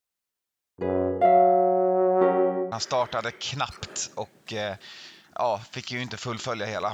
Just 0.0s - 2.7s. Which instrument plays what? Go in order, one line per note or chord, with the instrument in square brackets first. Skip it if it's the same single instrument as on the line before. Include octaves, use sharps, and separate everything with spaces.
[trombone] F#2 [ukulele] G#4 B4
[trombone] F#3 [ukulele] E5 F5
[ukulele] C#4 G4 A#4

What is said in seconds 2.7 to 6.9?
Han startade knappt och eh, ja, fick ju inte fullfölja hela